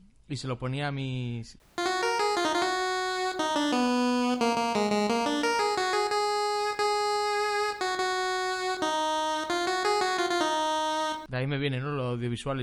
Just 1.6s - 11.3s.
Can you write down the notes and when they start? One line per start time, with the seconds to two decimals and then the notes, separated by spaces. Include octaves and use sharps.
1.78 F4
1.86 F#4
2.03 A#4
2.19 G#4
2.37 F4
2.45 D#4
2.54 F4
2.62 F#4
3.39 D#4
3.56 D4
3.72 B3
4.41 A#3
4.57 A#3
4.75 G#3
4.91 G#3
5.09 A#3
5.26 D4
5.43 A#4
5.59 G#4
5.77 F#4
5.93 G#4
6.10 G#4
6.79 G#4
7.81 F#4
7.98 F#4
8.82 D#4
9.50 F4
9.67 F#4
9.85 G#4
10.01 F#4
10.19 F4
10.30 F4
10.41 D#4